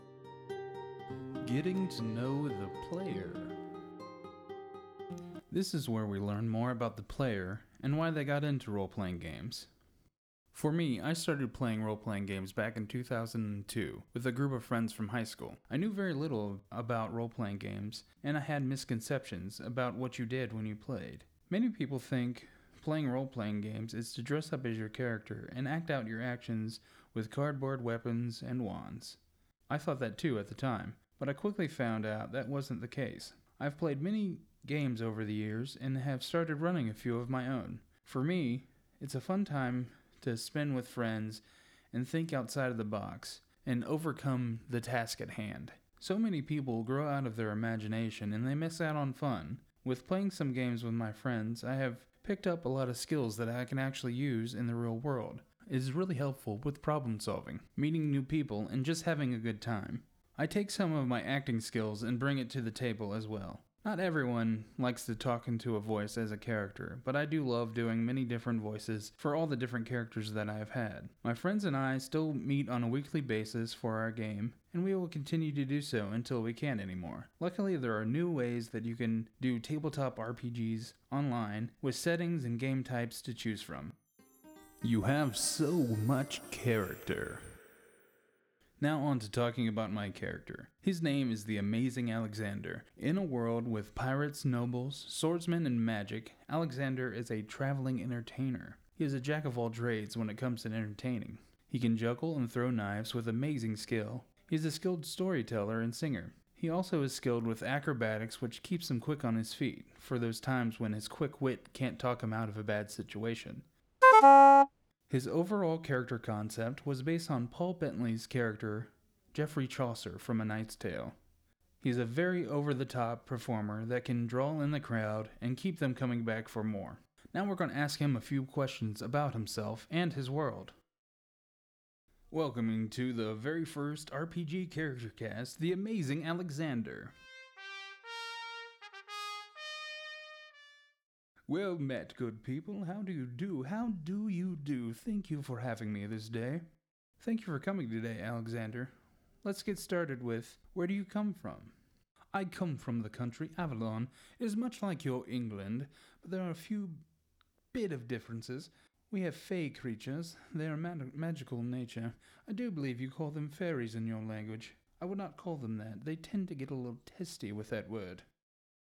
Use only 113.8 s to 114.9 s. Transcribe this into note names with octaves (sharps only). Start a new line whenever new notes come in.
C5
A4
C#4